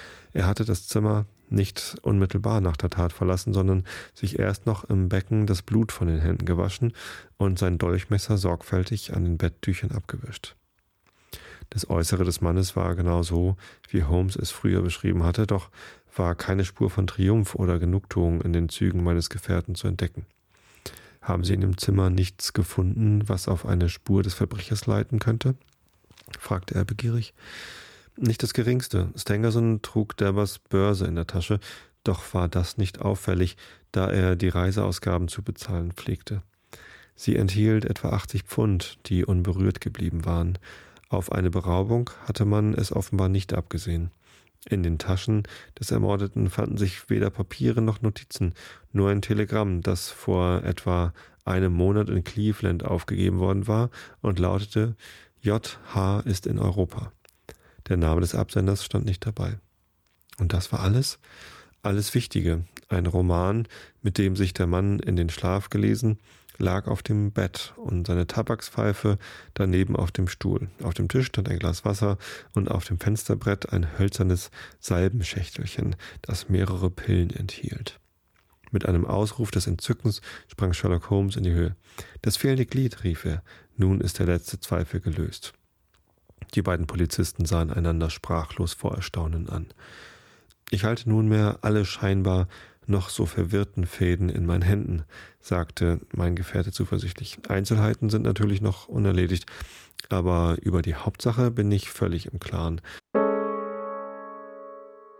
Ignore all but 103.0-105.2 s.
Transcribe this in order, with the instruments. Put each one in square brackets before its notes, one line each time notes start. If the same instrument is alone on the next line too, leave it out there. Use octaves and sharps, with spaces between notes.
[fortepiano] G#3 C#4 A4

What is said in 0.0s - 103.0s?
Er hatte das Zimmer nicht unmittelbar nach der Tat verlassen, sondern sich erst noch im Becken das Blut von den Händen gewaschen und sein Dolchmesser sorgfältig an den Betttüchern abgewischt. Das Äußere des Mannes war genau so, wie Holmes es früher beschrieben hatte, doch war keine Spur von Triumph oder Genugtuung in den Zügen meines Gefährten zu entdecken. Haben Sie in dem Zimmer nichts gefunden, was auf eine Spur des Verbrechers leiten könnte? fragte er begierig. Nicht das geringste. Stangerson trug Derbers Börse in der Tasche, doch war das nicht auffällig, da er die Reiseausgaben zu bezahlen pflegte. Sie enthielt etwa 80 Pfund, die unberührt geblieben waren. Auf eine Beraubung hatte man es offenbar nicht abgesehen. In den Taschen des Ermordeten fanden sich weder Papiere noch Notizen, nur ein Telegramm, das vor etwa einem Monat in Cleveland aufgegeben worden war und lautete JH ist in Europa. Der Name des Absenders stand nicht dabei. Und das war alles? Alles Wichtige. Ein Roman, mit dem sich der Mann in den Schlaf gelesen, lag auf dem Bett und seine Tabakspfeife daneben auf dem Stuhl. Auf dem Tisch stand ein Glas Wasser und auf dem Fensterbrett ein hölzernes Salbenschächtelchen, das mehrere Pillen enthielt. Mit einem Ausruf des Entzückens sprang Sherlock Holmes in die Höhe. Das fehlende Glied, rief er. Nun ist der letzte Zweifel gelöst. Die beiden Polizisten sahen einander sprachlos vor Erstaunen an. Ich halte nunmehr alle scheinbar noch so verwirrten Fäden in meinen Händen, sagte mein Gefährte zuversichtlich. Einzelheiten sind natürlich noch unerledigt, aber über die Hauptsache bin ich völlig im Klaren.